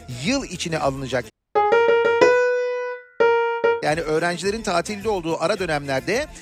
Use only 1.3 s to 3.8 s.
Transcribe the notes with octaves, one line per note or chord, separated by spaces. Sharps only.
G#4
A#4
A#4
A#4
B4
A#4
A#4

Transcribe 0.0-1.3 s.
yıl içine alınacak.